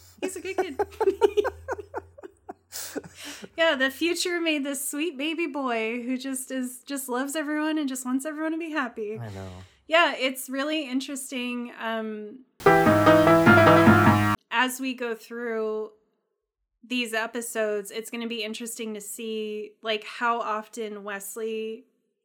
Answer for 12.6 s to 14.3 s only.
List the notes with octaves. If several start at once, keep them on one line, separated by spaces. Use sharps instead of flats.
E3 G4
G#2 D#4
E3 D#4
E3 E4
G#2 F4
E4
E3 D#4
E4
G#2 F4
G#2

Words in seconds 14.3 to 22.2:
as we go through these episodes, it's going to be interesting to see like how often Wesley